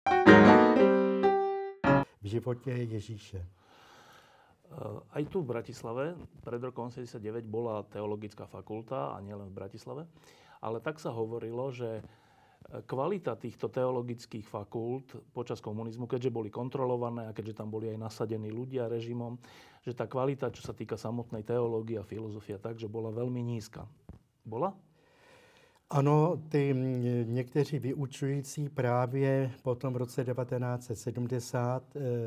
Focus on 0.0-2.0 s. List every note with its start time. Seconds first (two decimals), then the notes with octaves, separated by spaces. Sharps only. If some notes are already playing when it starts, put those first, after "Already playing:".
0.06 F#4 G5
0.26 D#1 G#2 F#3 G#3 A#4 G6
0.45 A#3 B3 D#4 F#4 A4
0.76 G3 C4
1.23 G4
1.84 B1 C#3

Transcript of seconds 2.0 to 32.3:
v životě Ježíše. Eh, aj tu v Bratislave pred rokom 79 bola teologická fakulta a nielen v Bratislave, ale tak sa hovorilo, že kvalita týchto teologických fakult počas komunizmu, keďže boli kontrolované a keďže tam boli aj nasadení ľudia režimom, že tá kvalita, čo sa týka samotnej teológie a filozofia, takže bola veľmi nízka. Bola? Ano, ty někteří vyučující právě potom v roce 1970 e,